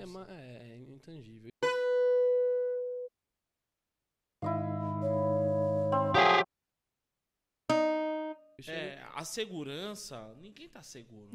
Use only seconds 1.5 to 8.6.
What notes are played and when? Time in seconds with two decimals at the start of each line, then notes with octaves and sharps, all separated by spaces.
1.63 B4
4.42 G#2 D#3 E4 D#5 F5
5.02 C#5
5.92 C4
6.15 F3 F#3 A3 G4 G#4 D#6
7.69 D#4